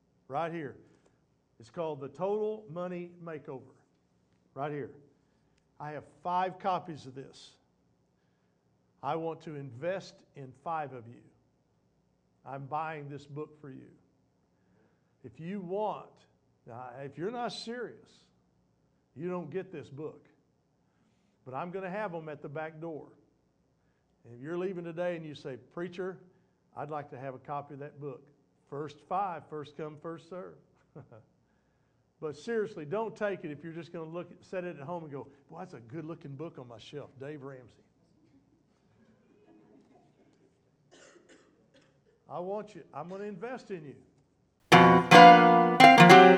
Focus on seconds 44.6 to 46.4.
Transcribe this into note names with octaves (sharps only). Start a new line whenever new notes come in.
F2 B2
F3 A#3 B3 D4 B4 F5
C4 F5
F3 A#3
F#3 C4 G4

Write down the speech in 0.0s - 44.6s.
right here. It's called The Total Money Makeover, right here. I have five copies of this. I want to invest in five of you. I'm buying this book for you. If you want, if you're not serious, you don't get this book. But I'm going to have them at the back door. And if you're leaving today and you say, Preacher, I'd like to have a copy of that book. First five, first come, first serve. but seriously, don't take it if you're just going to look, set it at home and go, Boy, that's a good looking book on my shelf. Dave Ramsey. I want you, I'm going to invest in you.